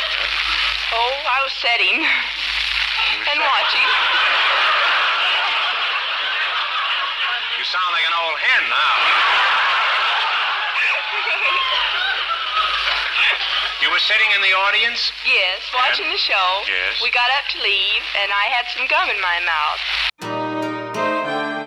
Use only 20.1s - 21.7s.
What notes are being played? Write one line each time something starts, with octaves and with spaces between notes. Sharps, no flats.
A#2 G3 D#4
A#4
A3 D#4 C5
D3 G5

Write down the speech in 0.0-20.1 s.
huh? Oh, I was setting and watching. You sound like an old hen now. You were sitting in the audience? Yes, watching the show. Yes. We got up to leave, and I had some gum in my mouth.